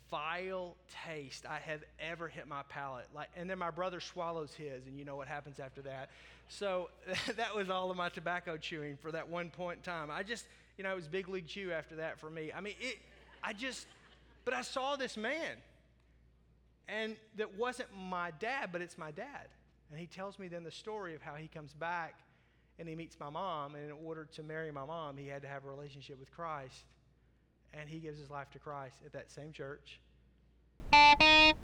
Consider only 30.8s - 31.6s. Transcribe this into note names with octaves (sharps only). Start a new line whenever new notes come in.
D4
D#4